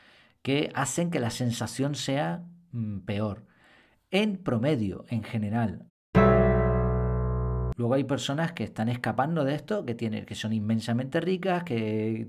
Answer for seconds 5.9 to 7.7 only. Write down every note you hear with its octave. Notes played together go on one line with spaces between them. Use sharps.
B1 G3 C#5 E5